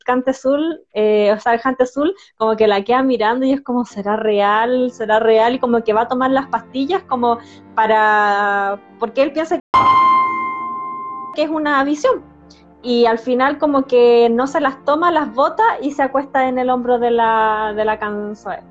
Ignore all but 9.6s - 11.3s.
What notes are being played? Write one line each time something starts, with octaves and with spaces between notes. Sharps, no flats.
C6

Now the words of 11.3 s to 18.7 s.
que es una visión y al final como que no se las toma, las bota y se acuesta en el hombro de la, de la.